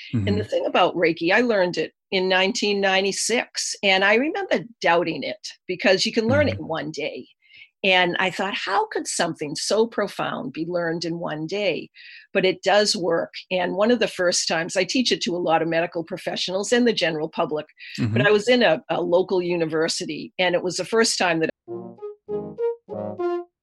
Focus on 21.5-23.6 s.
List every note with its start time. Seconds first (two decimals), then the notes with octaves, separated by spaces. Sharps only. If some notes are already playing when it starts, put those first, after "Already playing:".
21.68 A#2 F#3 F4
21.98 G#4
22.28 F2 D#3 G#3 G#4
22.59 A#4
22.89 F#3 G#4
22.93 G#2
23.19 F4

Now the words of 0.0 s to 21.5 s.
Mm-hmm. And the thing about Reiki, I learned it in 1996 and i remember doubting it because you can learn mm-hmm. it in one day and I thought, how could something so profound be learned in one day? But it does work. And one of the first times I teach it to a lot of medical professionals and the general public, mm-hmm. but I was in a, a, local university, and it was the first time that